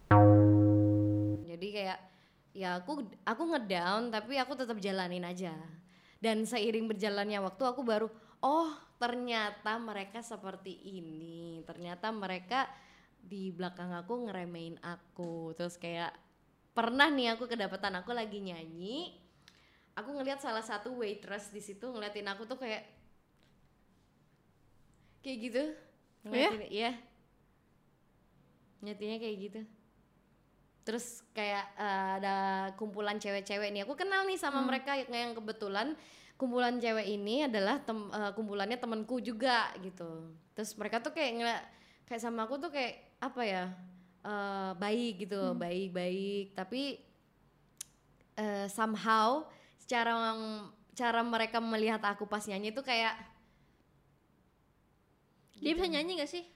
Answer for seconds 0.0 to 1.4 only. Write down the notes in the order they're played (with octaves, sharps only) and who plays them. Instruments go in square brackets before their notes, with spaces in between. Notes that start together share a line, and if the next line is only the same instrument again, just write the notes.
[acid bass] G#2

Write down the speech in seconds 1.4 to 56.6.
Jadi kayak ya aku aku ngedown tapi aku tetap jalanin aja. Dan seiring berjalannya waktu aku baru oh ternyata mereka seperti ini. Ternyata mereka di belakang aku ngeremehin aku. Terus kayak pernah nih aku kedapatan aku lagi nyanyi aku ngelihat salah satu waitress di situ ngeliatin aku tuh kayak kayak gitu. Ngeliatin iya. Nyatinya kayak gitu. Terus kayak eh, ada kumpulan cewek-cewek nih. Aku kenal nih sama mereka yang, kebetulan kumpulan cewek ini adalah tem, eh, kumpulannya temanku juga gitu. Terus mereka tuh kayak ngeliat kayak sama aku tuh kayak apa ya eh, baik gitu. Baik-baik. Tapi eh, somehow secara cara mereka melihat aku pas nyanyi tuh kayak dia bisa nyanyi gak sih?